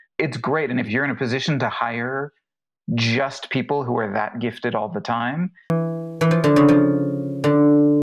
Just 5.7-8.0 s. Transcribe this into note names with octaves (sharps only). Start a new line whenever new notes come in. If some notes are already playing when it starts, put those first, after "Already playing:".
Already playing: E3
E3
F3
D3
C#3
F3
D3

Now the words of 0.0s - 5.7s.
it's great. And if you're in a position to hire just people who are that gifted all the time